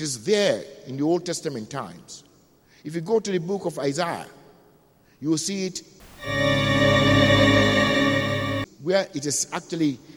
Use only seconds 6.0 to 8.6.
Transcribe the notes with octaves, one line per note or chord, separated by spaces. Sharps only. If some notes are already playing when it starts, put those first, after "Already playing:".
G#1 C#3 C#5 D5 A#6